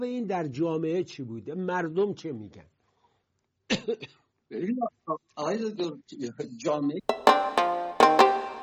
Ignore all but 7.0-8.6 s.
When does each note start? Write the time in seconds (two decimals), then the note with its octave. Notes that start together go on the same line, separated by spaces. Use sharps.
7.09 E5
7.27 C4 D4
7.58 F3
8.00 D#3 C4
8.19 G4 C5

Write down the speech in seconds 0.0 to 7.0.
این در جامعه چی بوده مردم چه میگن؟ آقای جامعه